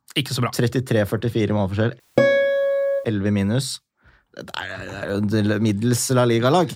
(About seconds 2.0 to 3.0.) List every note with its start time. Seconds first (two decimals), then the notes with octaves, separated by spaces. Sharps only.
2.18 C#5